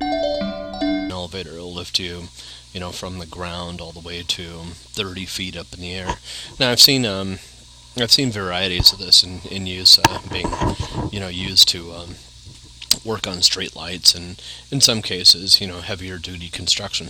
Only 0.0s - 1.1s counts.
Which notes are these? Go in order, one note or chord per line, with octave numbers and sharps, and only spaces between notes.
D4 F#5
E5
D5
E5
G3
F#5
D4 E5